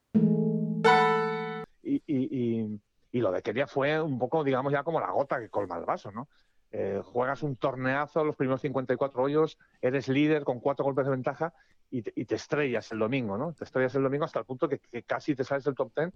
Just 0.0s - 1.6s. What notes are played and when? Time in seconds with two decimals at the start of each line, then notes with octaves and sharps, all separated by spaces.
0.15 E3 G#3 A3
0.84 A4 F#5 B5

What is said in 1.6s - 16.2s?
Y, y, y, y lo de Kenia fue un poco, digamos, ya como la gota que colma el vaso, ¿no? Eh, juegas un torneazo, los primeros 54 hoyos, eres líder con cuatro golpes de ventaja y te, y te estrellas el domingo, ¿no? Te estrellas el domingo hasta el punto que, que casi te sales del top 10,